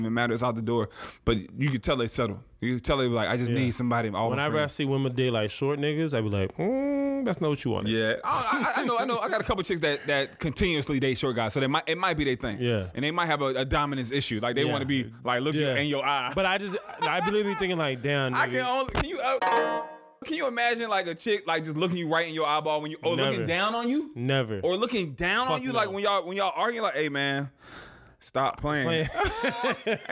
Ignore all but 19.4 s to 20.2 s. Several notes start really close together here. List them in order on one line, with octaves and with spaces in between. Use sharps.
F#3 F3 A#3 D#3